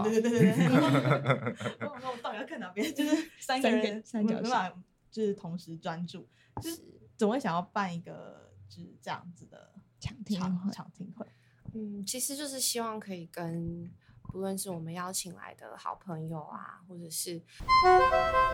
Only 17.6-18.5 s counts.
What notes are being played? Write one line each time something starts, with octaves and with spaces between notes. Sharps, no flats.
C6
F#4
C5
E5
C5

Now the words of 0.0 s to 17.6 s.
对对对对对，我我到底要看哪边？就是三个人三角形没办法，就是同时专注，就是总会想要办一个就是这样子的场，场听会，嗯，其实就是希望可以跟不论是我们邀请来的好朋友啊，或者是